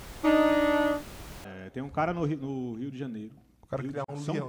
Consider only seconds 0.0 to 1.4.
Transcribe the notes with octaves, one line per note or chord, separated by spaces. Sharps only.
D4 D#4